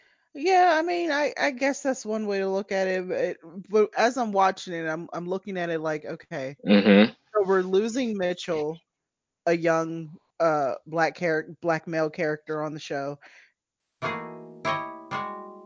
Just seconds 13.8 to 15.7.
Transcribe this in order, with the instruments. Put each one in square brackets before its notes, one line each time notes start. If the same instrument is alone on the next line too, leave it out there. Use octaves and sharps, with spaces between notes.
[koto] E3 A3 A#3 D#4 F#4 G#4
E4 G4 C#5 D#5
G3 G#3 F#4